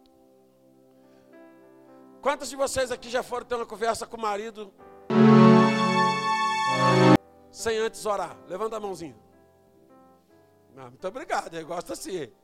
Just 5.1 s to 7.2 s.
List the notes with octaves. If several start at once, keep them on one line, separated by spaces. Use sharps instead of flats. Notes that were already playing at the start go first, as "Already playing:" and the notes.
Already playing: C#3 F#3 A3
A5 C#6
A5 C#6
C3 F#3 C4 D#4